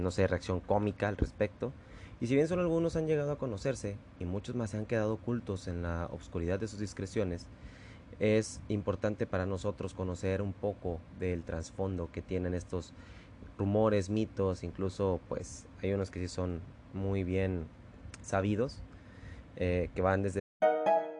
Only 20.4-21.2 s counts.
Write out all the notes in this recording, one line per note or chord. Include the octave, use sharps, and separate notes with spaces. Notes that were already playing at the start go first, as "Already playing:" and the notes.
D#4 A#4 D#5 F#5
E5 G#5